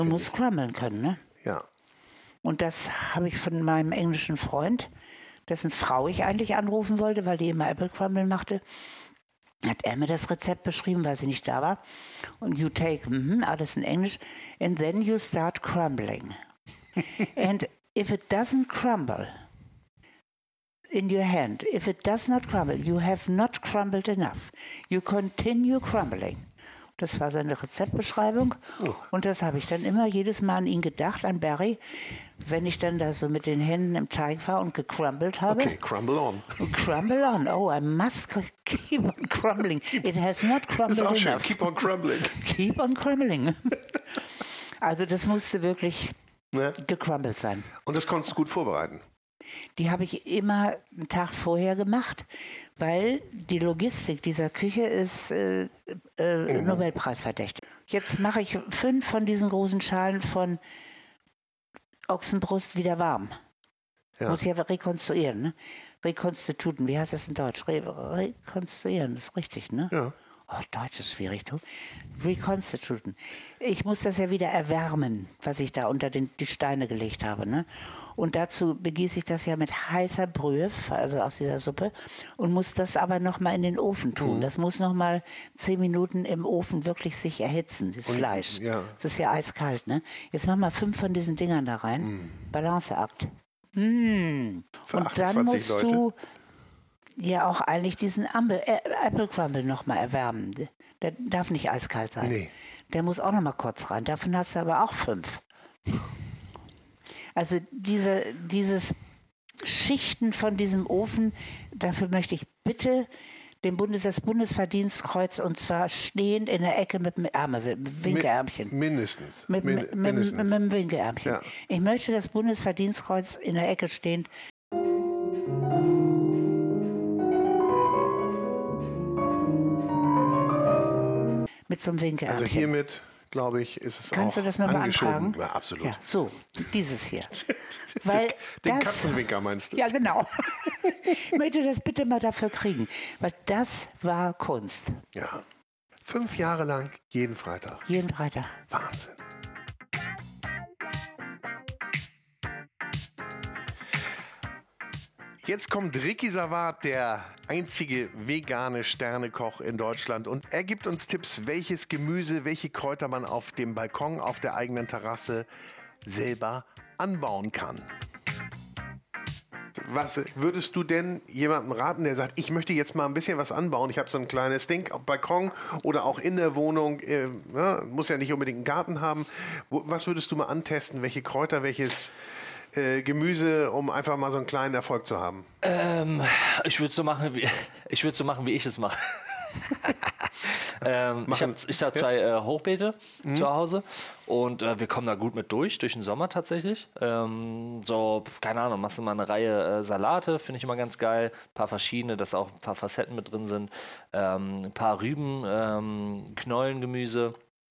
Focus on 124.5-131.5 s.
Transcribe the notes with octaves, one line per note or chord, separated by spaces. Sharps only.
G3 F4 F5
G3
F#3
C#3
F#5
D#3 F4 F5
D#3
G3
G3
G#3
G#2
F#3 F#4 F#5
F#4 F#5
F#3 G4 G5
C6
C2 B4 B5
C6
G3 C#5 C#6
G#3 C#5 C#6
B3
D2
F3
G2 C#5 C#6
D#3
G2
D3 A#5
B5
C3 C5 C6
C#5 C#6
E3
D5 D6
C2 D#5 D#6
C3
A#3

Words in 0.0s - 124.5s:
Du musst crummeln können, ne? ich. Ja. Und das habe ich von meinem englischen Freund, dessen Frau ich eigentlich anrufen wollte, weil die immer Apple Crumble machte, hat er mir das Rezept beschrieben, weil sie nicht da war. Und you take, mhm, alles in Englisch, and then you start crumbling. and if it doesn't crumble in your hand, if it does not crumble, you have not crumbled enough. You continue crumbling. Das war seine Rezeptbeschreibung. Oh. Und das habe ich dann immer jedes Mal an ihn gedacht, an Barry, wenn ich dann da so mit den Händen im Teig war und gecrumbled habe. Okay, crumble on. Crumble on. Oh, I must keep on crumbling. It has not crumbled auch schön. enough. Keep on crumbling. Keep on crumbling. Also das musste wirklich Ne? gecrumbled sein. Und das konntest du gut vorbereiten. Die habe ich immer einen Tag vorher gemacht, weil die Logistik dieser Küche ist äh, äh, Nobelpreisverdächtig. Jetzt mache ich fünf von diesen großen Schalen von Ochsenbrust wieder warm. Ja. Muss ich ja rekonstruieren, ne? Rekonstituten, wie heißt das in Deutsch? Re rekonstruieren, das ist richtig, ne? Ja. Oh, Deutsch ist schwierig, du. Reconstituten. Ich muss das ja wieder erwärmen, was ich da unter den, die Steine gelegt habe. Ne? Und dazu begieße ich das ja mit heißer Brühe, also aus dieser Suppe, und muss das aber nochmal in den Ofen tun. Das muss nochmal zehn Minuten im Ofen wirklich sich erhitzen, das Fleisch. ja. Das ist ja eiskalt, ne? Jetzt mach mal fünf von diesen Dingern da rein. Balanceakt. Mm. Für Und dann 28 musst Leute. du ja auch eigentlich diesen äh, Apple Crumble nochmal erwärmen. Der darf nicht eiskalt sein. Nee. Der muss auch nochmal kurz rein. Davon hast du aber auch fünf. Also diese, dieses Schichten von diesem Ofen, dafür möchte ich bitte dem Bundes, das Bundesverdienstkreuz und zwar stehend in der Ecke mit dem Ärmel, mit dem Winkelärmchen. Mindestens. Mit, Min- mit, mit, mindestens. mit dem Winkelärmchen. Ja. Ich möchte das Bundesverdienstkreuz in der Ecke stehend